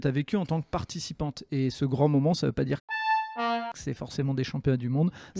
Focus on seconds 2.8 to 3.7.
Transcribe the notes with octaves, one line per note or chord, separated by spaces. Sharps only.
A5
A#3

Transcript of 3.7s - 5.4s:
que c'est forcément des championnats du monde, Mm.